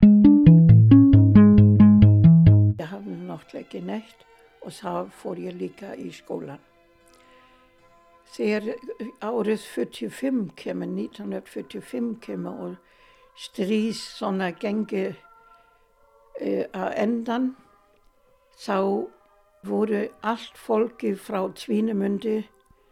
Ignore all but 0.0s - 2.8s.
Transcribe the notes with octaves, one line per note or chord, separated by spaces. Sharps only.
G#3
D4
E3
A2
C#4
G#2
G#3
G#2
G#3
G#2
E3
G#2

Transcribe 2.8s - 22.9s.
havde nok ikke nægt, og så får jeg líka í skólan. Þegar árið 45 kemur, 1945 kemur og strís svona gengi uh, að endan, þá voru allt fólki frá Tvínemundi